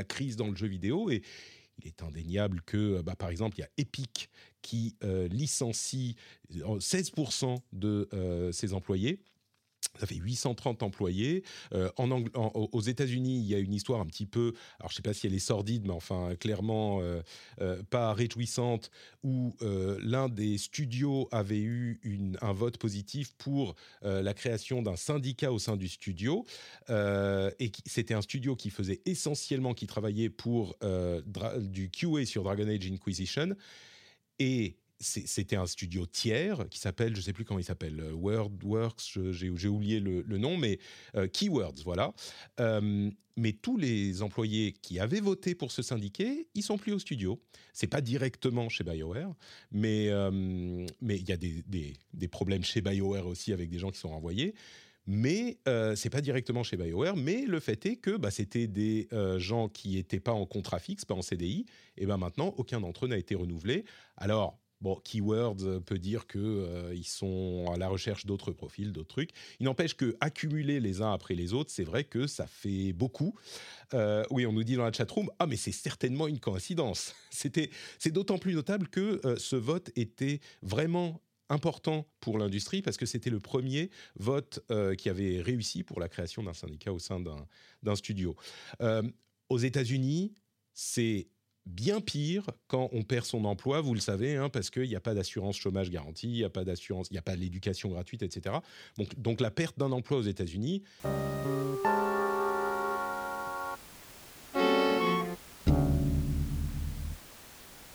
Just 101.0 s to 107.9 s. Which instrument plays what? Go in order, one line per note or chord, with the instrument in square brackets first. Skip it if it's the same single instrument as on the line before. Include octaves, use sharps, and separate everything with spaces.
[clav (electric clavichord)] C#2 G3 [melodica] D#5
[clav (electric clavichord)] C#3 [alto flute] G4
[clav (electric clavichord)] G#3 C5 [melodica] C#4 F#4 A#4 [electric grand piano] A5
[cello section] G3 A#3 C4 [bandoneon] C#4 [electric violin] F#4 A4
[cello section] F3 [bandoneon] C#6
[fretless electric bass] D#1 D2 C#3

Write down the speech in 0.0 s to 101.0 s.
crise dans le jeu vidéo. Et il est indéniable que, bah, par exemple, il y a Epic qui euh, licencie euh, 16% de euh, ses employés. Ça fait 830 employés. Euh, aux États-Unis, il y a une histoire un petit peu, alors je ne sais pas si elle est sordide, mais enfin clairement euh, euh, pas réjouissante, où l'un des studios avait eu un vote positif pour la création d'un syndicat au sein du studio. et c'était un studio qui faisait essentiellement, qui travaillait pour du QA sur Dragon Age Inquisition. Et c'était un studio tiers qui s'appelle, je ne sais plus comment il s'appelle, euh, WordWorks, j'ai oublié le, nom, mais euh, Keywords, voilà. Euh, mais tous les employés qui avaient voté pour se syndiquer, ils sont plus au studio. C'est pas directement chez BioWare, mais il y a des, problèmes chez BioWare aussi avec des gens qui sont renvoyés. Mais c'est pas directement chez BioWare, mais le fait est que bah, c'était des gens qui n'étaient pas en contrat fixe, pas en CDI, et ben maintenant aucun d'entre eux n'a été renouvelé. Alors Bon, Keywords peut dire qu'ils euh, sont à la recherche d'autres profils, d'autres trucs. Il n'empêche que accumuler les uns après les autres, c'est vrai que ça fait beaucoup. Euh, oui, on nous dit dans la chatroom, ah mais c'est certainement une coïncidence. C'est d'autant plus notable que euh, ce vote était vraiment important pour l'industrie parce que c'était le premier vote qui avait réussi pour la création d'un syndicat au sein d'un studio. aux États-Unis, c'est bien pire quand on perd son emploi, vous le savez, hein, parce qu'il n'y a pas d'assurance chômage garantie, il n'y a pas d'assurance, il n'y a pas l'éducation gratuite, etc. Donc, la perte d'un emploi aux États-Unis,